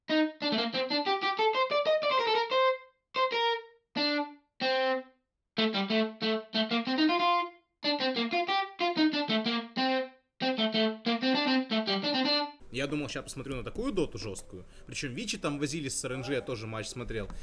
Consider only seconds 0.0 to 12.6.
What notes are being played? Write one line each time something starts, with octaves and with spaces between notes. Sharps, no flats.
D#4
D4
A3
A#3
C4
D4
G4
G4
A4
C5
D5
D#5
D5
C5
A#4
A4
A#4
C5
C5
A#4
D4
C4
A3
G3
A3
A3
A3
A#3
C4
D#4
F4
F4
D4
C4
A#3
F4
G4
F4
D#4
D4
A3
A#3
C4
C4
A3
A3
A#3
C4
D4
C4
A3
G3
D4
C4
D4